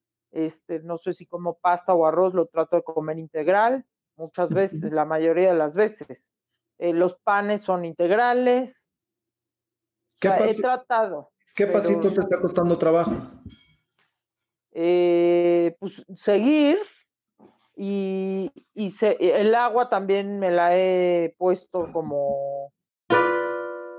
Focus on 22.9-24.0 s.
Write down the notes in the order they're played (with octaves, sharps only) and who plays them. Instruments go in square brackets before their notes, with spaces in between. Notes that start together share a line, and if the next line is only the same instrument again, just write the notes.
[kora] F4 B4 D5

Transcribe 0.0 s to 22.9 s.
este, no sé si como pasta o arroz, lo trato de comer integral muchas veces, la mayoría de las veces. Eh, los panes son integrales. ¿Qué he tratado. ¿Qué pasito te está costando trabajo? Eh, pues seguir y, el agua también me la he puesto como